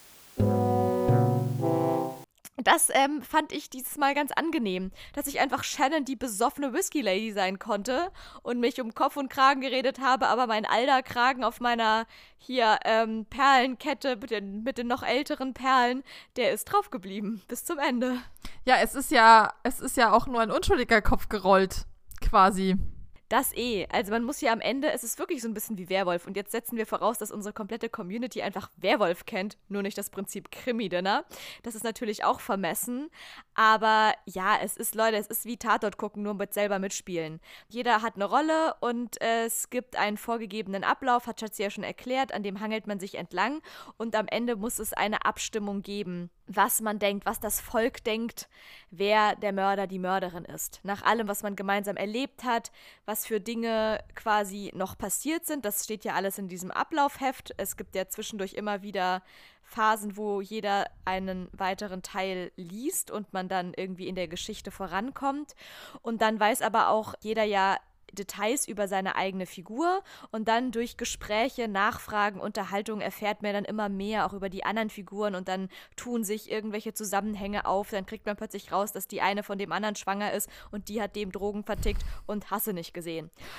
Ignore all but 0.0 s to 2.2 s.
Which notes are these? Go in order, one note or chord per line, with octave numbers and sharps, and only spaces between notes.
G#2 F#3 B3
A#2 C#3
C3 E3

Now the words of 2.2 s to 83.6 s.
das ähm, fand ich dieses Mal ganz angenehm, dass ich einfach Shannon die besoffene Whisky Lady sein konnte und mich um Kopf und Kragen geredet habe, aber mein alter Kragen auf meiner hier ähm, Perlenkette mit den, mit den noch älteren Perlen, der ist drauf geblieben bis zum Ende. Ja, es ist ja, es ist ja auch nur ein unschuldiger Kopf gerollt, quasi. Das eh. Also man muss ja am Ende, es ist wirklich so ein bisschen wie Werwolf. Und jetzt setzen wir voraus, dass unsere komplette Community einfach Werwolf kennt, nur nicht das Prinzip Krimi-Dinner. Das ist natürlich auch vermessen. Aber ja, es ist, Leute, es ist wie Tatort gucken, nur mit selber mitspielen. Jeder hat eine Rolle und es gibt einen vorgegebenen Ablauf, hat Schatzi ja schon erklärt, an dem hangelt man sich entlang. Und am Ende muss es eine Abstimmung geben was man denkt, was das Volk denkt, wer der Mörder, die Mörderin ist. Nach allem, was man gemeinsam erlebt hat, was für Dinge quasi noch passiert sind, das steht ja alles in diesem Ablaufheft. Es gibt ja zwischendurch immer wieder Phasen, wo jeder einen weiteren Teil liest und man dann irgendwie in der Geschichte vorankommt. Und dann weiß aber auch jeder ja Details über seine eigene Figur und dann durch Gespräche, Nachfragen, Unterhaltung erfährt man dann immer mehr auch über die anderen Figuren und dann tun sich irgendwelche Zusammenhänge auf, dann kriegt man plötzlich raus, dass die eine von dem anderen schwanger ist und die hat dem Drogen vertickt und hasse nicht gesehen.